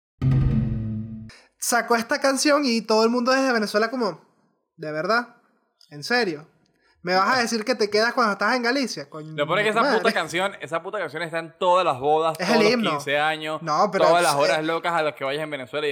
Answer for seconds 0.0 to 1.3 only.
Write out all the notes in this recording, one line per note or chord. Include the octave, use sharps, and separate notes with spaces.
C3
B2
A#2
A2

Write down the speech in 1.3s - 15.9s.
Sacó esta canción y todo el mundo desde Venezuela como, ¿de verdad? ¿En serio? ¿Me vas a decir que te quedas cuando estás en Galicia? Coño, Lo que esa madre. puta canción, esa puta canción está en todas las bodas, Es todos el los himno. 15 años, No, pero todas las horas locas a las que vayas en Venezuela y